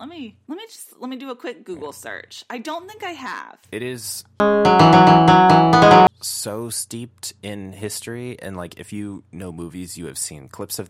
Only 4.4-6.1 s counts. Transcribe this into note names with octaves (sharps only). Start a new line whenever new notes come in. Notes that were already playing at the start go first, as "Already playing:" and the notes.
Already playing: G#3 C#4
F#3
E3
F#3
E3
F#3
E3
B3
G#3
F#3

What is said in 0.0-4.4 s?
Let me let me just let me do a quick Google search. I don't think I have. It is